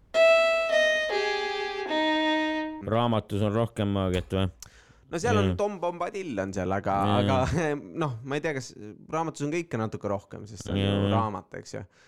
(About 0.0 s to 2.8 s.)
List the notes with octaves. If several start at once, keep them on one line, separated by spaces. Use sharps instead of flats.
E5
D#5
G4 G#4
D#4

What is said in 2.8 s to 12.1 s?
raamatus on rohkem maagiat või? No seal on Mm. Tom Bombadil on seal, aga Mm. aga noh, ma ei tea, kas raamatus on kõike natuke rohkem, sest see on ju Mm. raamat, eks ju.